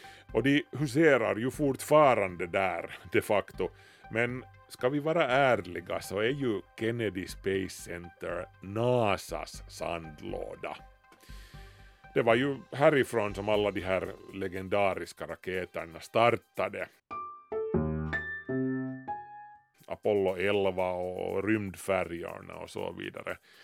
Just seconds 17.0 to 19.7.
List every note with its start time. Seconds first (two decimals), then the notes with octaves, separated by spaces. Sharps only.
17.11 D6
17.52 A4
17.74 D#2
18.13 A6
18.49 C3
19.08 G#5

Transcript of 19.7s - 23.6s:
Apollo 11 och rymdfärjorna och så vidare.